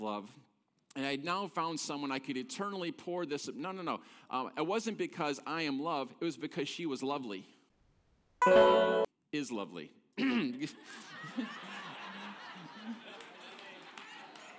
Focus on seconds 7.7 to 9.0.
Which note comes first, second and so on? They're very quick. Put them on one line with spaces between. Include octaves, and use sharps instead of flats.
B4 F#3 C#4 A3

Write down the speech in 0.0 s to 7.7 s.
love and I now found someone I could eternally pour this. No, no, no. Um, it wasn't because I am love, it was because she was lovely,